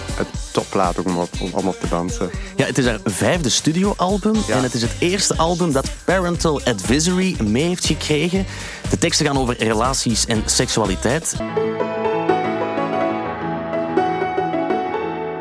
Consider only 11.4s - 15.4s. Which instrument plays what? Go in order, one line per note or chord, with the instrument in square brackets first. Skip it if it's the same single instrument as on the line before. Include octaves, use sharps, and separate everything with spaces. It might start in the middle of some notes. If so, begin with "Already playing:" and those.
Already playing: [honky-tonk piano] A2 E4 E5
E3
A4
A2
A3 B4
A2
A4 A5
E3
A1 F#4 F#5
A2 E4 E5
A1 B4
E3 C#4 C#5
A1 F#5
E4 E5
A2
E2
E3
E2
B3 E4 E5
E2
F#4 F#5
E3
E2 F#4 F#5
E3 F#4 F#5
C#4 E4 E5
A3 F#4 F#5
E2
A4 A5
E3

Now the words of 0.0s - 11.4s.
een topplaat om op, om op te dansen. Ja, het is haar vijfde studioalbum Ja. en het is het eerste album dat Parental Advisory mee heeft gekregen. De teksten gaan over relaties en seksualiteit.